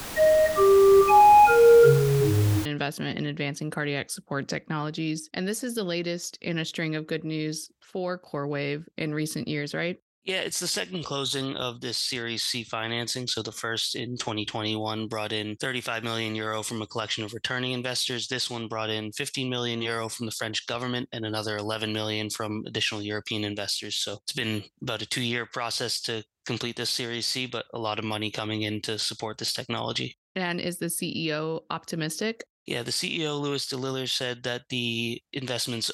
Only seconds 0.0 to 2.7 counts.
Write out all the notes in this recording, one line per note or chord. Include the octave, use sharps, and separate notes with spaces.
D#5
G4
G#5
A#4
C#3
G#2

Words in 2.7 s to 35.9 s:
investment in advancing cardiac support technologies. And this is the latest in a string of good news for CorWave in recent years, right? Yeah, it's the second closing of this Series C financing. So the first in 2021 brought in 35 million euro from a collection of returning investors. This one brought in 15 million euro from the French government and another 11 million from additional European investors. So it's been about a two year process to complete this Series C, but a lot of money coming in to support this technology. And is the CEO optimistic? Yeah, the CEO, Louis de Lillers, said that the investments